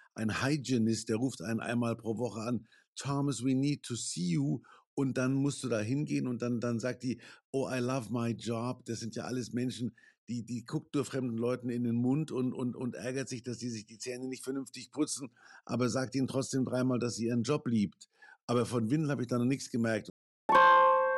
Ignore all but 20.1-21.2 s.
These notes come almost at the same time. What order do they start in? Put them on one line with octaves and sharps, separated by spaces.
A5 C#6 C5